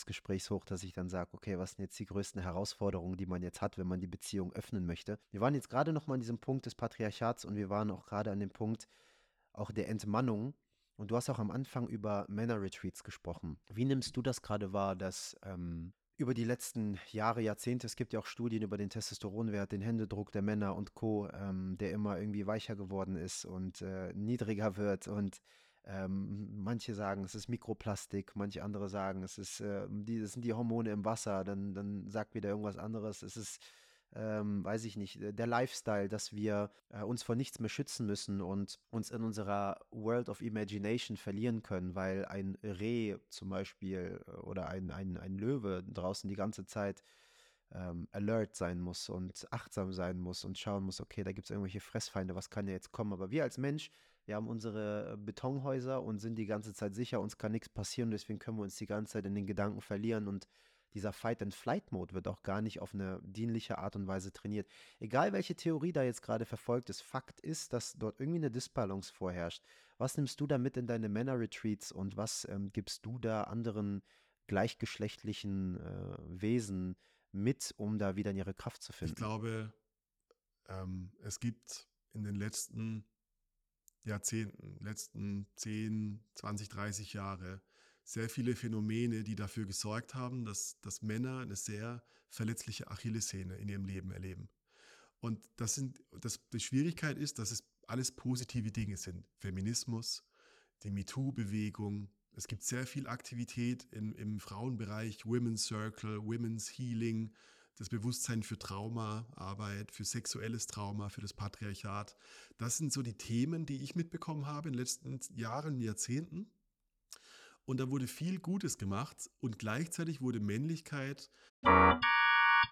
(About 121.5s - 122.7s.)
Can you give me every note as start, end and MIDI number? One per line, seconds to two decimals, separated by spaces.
121.66 121.91 40
121.66 121.91 54
121.66 121.91 61
121.66 121.91 70
121.66 121.91 83
121.66 121.91 86
122.02 122.63 82
122.02 122.63 85
122.02 122.63 86
122.02 122.63 90
122.02 122.63 92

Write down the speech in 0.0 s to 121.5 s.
Gesprächs hoch, dass ich dann sage, okay, was sind jetzt die größten Herausforderungen, die man jetzt hat, wenn man die Beziehung öffnen möchte? Wir waren jetzt gerade noch mal an diesem Punkt des Patriarchats und wir waren auch gerade an dem Punkt auch der Entmannung und du hast auch am Anfang über Männer-Retreats gesprochen. Wie nimmst du das gerade wahr, dass ähm, über die letzten Jahre, Jahrzehnte, es gibt ja auch Studien über den Testosteronwert, den Händedruck der Männer und Co., ähm, der immer irgendwie weicher geworden ist und äh, niedriger wird und ähm, manche sagen, es ist Mikroplastik, manche andere sagen, es ist, äh, die, es sind die Hormone im Wasser, dann, dann sagt wieder irgendwas anderes, es ist ähm, weiß ich nicht, der Lifestyle, dass wir äh, uns vor nichts mehr schützen müssen und uns in unserer World of Imagination verlieren können, weil ein Reh zum Beispiel äh, oder ein, ein, ein Löwe draußen die ganze Zeit ähm, alert sein muss und achtsam sein muss und schauen muss, okay, da gibt es irgendwelche Fressfeinde, was kann ja jetzt kommen. Aber wir als Mensch, wir haben unsere Betonhäuser und sind die ganze Zeit sicher, uns kann nichts passieren, deswegen können wir uns die ganze Zeit in den Gedanken verlieren und dieser Fight-and-Flight-Mode wird auch gar nicht auf eine dienliche Art und Weise trainiert. Egal welche Theorie da jetzt gerade verfolgt ist, Fakt ist, dass dort irgendwie eine Disbalance vorherrscht. Was nimmst du da mit in deine Männer-Retreats und was ähm, gibst du da anderen gleichgeschlechtlichen äh, Wesen mit, um da wieder in ihre Kraft zu finden? Ich glaube, ähm, es gibt in den letzten Jahrzehnten, letzten 10, 20, 30 Jahre sehr viele Phänomene, die dafür gesorgt haben, dass, dass Männer eine sehr verletzliche Achillessehne in ihrem Leben erleben. Und das sind, das, die Schwierigkeit ist, dass es alles positive Dinge sind. Feminismus, die MeToo-Bewegung. Es gibt sehr viel Aktivität im, im Frauenbereich, Women's Circle, Women's Healing, das Bewusstsein für Traumaarbeit, für sexuelles Trauma, für das Patriarchat. Das sind so die Themen, die ich mitbekommen habe in den letzten Jahren, Jahrzehnten. Und da wurde viel Gutes gemacht und gleichzeitig wurde Männlichkeit